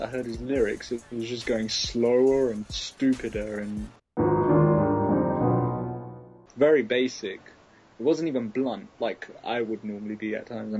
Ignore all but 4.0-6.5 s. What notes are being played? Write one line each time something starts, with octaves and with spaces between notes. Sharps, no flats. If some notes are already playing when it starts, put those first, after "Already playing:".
G#1 G#2 F3 B3
D#2 D#3 G#3 D4 F4
G#2 D#3 G3
F2 D3 G3 C4 D#4
B1 B2 B3 F4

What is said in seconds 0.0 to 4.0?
I heard his lyrics. It was just going slower and stupider and